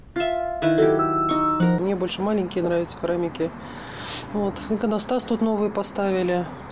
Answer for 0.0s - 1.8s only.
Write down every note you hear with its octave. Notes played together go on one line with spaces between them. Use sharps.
F4 E5
D#3 E4 B4
F#3 G4 A4
E6
D#4 C#6
F3 A#4 F#5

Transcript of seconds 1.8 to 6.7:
Мне больше маленькие нравятся храмики. Вот. Иконостас тут новый поставили.